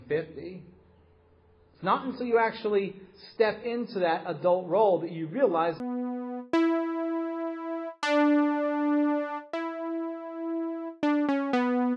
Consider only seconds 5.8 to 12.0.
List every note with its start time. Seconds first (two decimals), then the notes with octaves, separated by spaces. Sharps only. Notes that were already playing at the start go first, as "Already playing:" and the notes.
Already playing: B3
6.53 E4
8.03 D4
9.53 E4
11.03 D4
11.29 C#4
11.53 B3